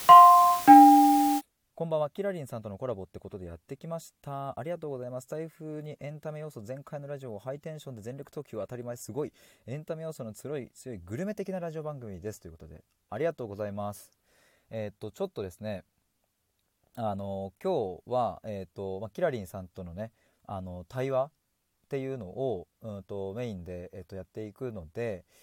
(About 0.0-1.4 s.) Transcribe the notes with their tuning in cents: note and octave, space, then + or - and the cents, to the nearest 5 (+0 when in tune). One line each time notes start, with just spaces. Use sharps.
F5 +20 C6 +0
D4 +0 G5 +45